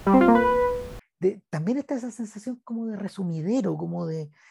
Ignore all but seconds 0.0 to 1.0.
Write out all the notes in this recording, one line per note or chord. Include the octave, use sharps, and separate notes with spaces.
G3
C4
F4
A#3
B4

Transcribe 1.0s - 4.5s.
de, también está esa sensación como de resumidero, como de,